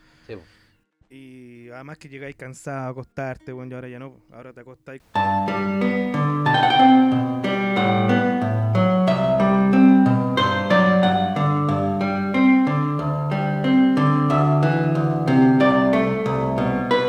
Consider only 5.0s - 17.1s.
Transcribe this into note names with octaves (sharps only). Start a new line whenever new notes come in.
G2 A5
G3
B3
D3
B2 A5
G5
F#5
G5
C4
B2
G3
A2 F#5
B3
A2
F#3
C2 E5
G3
C4
B2
G2 C5
F#3 D5
G2 F#5
D3
G2
G3
C4
D3
D2
G3
C4
D3
D2 E5
E3
D2
C3
C2 D5
A3
C2
B2
B4